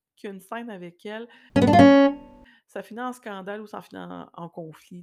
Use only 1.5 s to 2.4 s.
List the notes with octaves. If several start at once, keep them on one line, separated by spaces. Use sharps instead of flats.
C#4
B3
D4
F4
C#4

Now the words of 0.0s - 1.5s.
qu'il y a une scène avec elle,